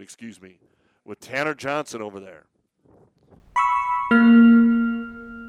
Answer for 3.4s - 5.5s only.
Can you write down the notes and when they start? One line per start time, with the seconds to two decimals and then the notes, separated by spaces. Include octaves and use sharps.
3.56 B5 C#6 E6
4.11 A#3 F6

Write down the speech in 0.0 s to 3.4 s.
excuse me, with Tanner Johnson over there.